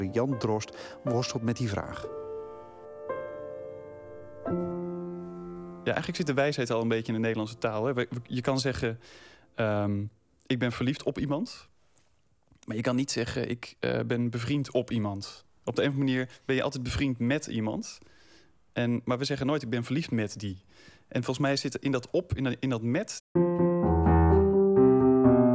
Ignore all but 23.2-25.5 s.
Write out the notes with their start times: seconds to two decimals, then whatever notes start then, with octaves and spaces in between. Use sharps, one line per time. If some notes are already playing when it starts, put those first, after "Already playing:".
23.35 F3
23.59 F3
23.83 E2
24.06 E2
24.30 G3
24.53 G3
24.76 C3
25.00 C3
25.24 B2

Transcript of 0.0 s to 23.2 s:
Jan Drost worstelt met die vraag. Eigenlijk zit de wijsheid al een beetje in de Nederlandse taal. Hè. Je kan zeggen, ehm, ik ben verliefd op iemand. Maar je kan niet zeggen, ik uh, ben bevriend op iemand. Op de een of andere manier ben je altijd bevriend met iemand. En, maar we zeggen nooit, ik ben verliefd met die. En volgens mij zit in dat op, in dat, in dat met...